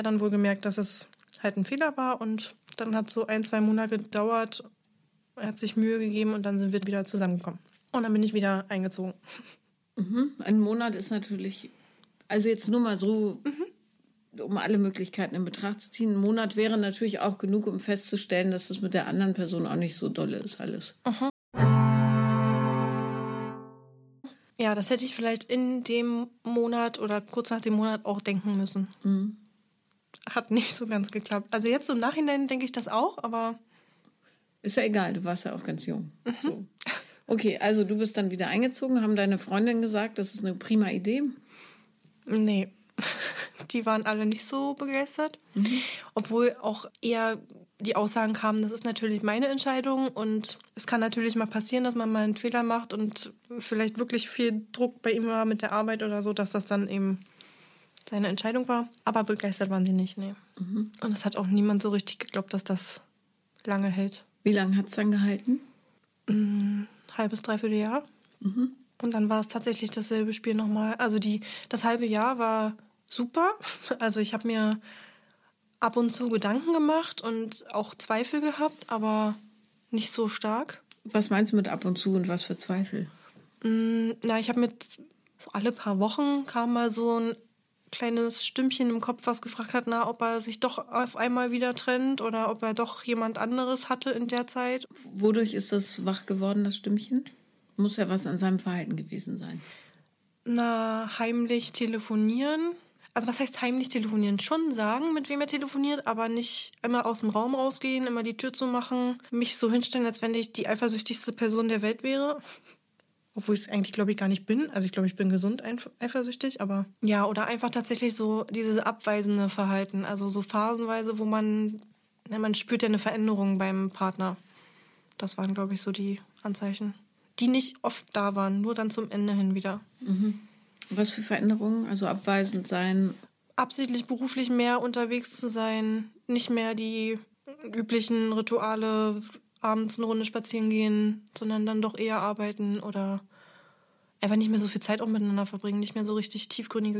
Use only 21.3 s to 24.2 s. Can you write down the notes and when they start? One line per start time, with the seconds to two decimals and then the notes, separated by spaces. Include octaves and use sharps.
21.54 C3 A3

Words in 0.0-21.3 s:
dann wohl gemerkt, dass es halt ein Fehler war. Und dann hat so ein, zwei Monate gedauert. Er hat sich Mühe gegeben und dann sind wir wieder zusammengekommen. Und dann bin ich wieder eingezogen. Mhm. Ein Monat ist natürlich, also jetzt nur mal so, um alle Möglichkeiten in Betracht zu ziehen. Ein Monat wäre natürlich auch genug, um festzustellen, dass das mit der anderen Person auch nicht so dolle ist alles.